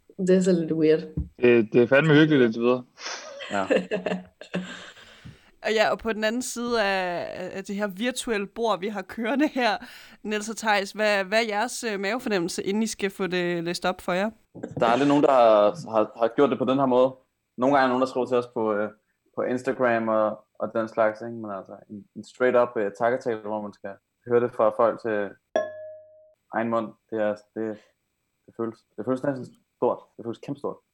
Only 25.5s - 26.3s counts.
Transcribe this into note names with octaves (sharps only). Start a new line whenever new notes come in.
D#5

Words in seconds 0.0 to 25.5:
Det er så lidt weird. Det, det er fandme hyggeligt indtil videre. Ja. Og ja, og på den anden side af, af det her virtuelle bord, vi har kørende her, Niels og Thijs, hvad, hvad er jeres øh, mavefornemmelse, inden I skal få det læst op for jer? Der er aldrig nogen, der har, har, har gjort det på den her måde. Nogle gange er nogen, der skriver til os på, øh, på Instagram og, og den slags, ikke? men altså en, en straight-up uh, takketale, hvor man skal høre det fra folk til